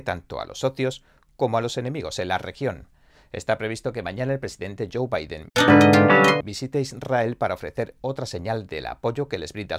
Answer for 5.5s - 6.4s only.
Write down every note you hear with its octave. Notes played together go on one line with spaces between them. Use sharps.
B2 D4 D#4
G#2 D3 B4
D#5
F4 G4
F#3 G3 C#4
D#5 C6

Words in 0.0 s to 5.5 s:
tanto a los socios como a los enemigos en la región. Está previsto que mañana el presidente Joe Biden